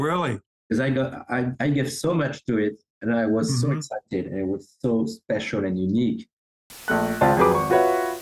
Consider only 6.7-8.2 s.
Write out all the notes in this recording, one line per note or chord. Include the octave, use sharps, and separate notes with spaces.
A#1 A3 F#6
G#1 C#2 C4 F4 D5 A5
F2 F#3 G#4 B4 D6
G#1 C#6
F4 F#4 B4 C#5 E5 F#5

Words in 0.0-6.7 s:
really? because I got I, I gave so much to it and I was so Mhm. excited and it was so special and unique